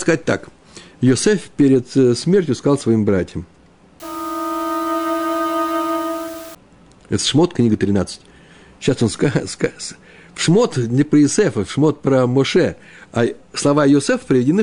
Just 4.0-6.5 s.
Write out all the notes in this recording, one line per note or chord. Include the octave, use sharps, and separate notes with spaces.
D#4 E4